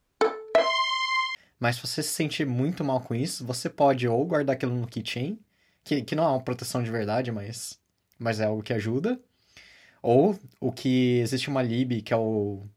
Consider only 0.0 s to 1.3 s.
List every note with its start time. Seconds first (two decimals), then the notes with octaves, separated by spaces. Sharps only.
0.21 A4
0.55 E5 C6